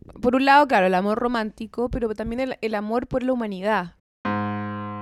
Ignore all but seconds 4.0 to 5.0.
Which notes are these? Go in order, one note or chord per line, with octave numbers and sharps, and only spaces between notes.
G#2